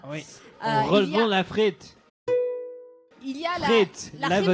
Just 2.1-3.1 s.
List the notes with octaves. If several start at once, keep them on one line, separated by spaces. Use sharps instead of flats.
B4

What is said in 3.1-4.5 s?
Il y a la, Frite, la lève-toi.